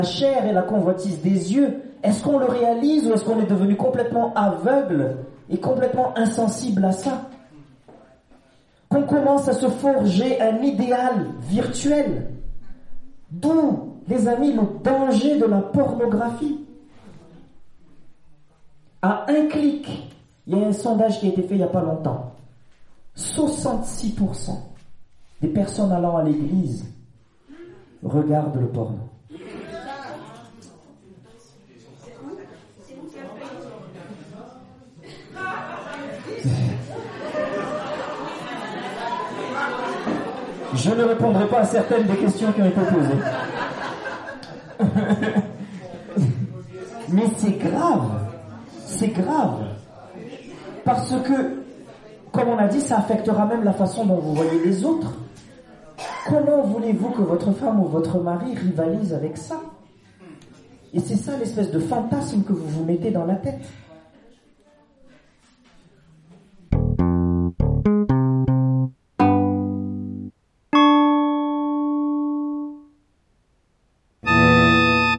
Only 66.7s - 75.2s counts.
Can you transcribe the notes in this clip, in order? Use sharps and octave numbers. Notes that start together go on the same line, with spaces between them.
D#1
F2
D1
G#3
C3
C3
G2 B3
D4 C#6
E2 A#2 E3 A5 D#6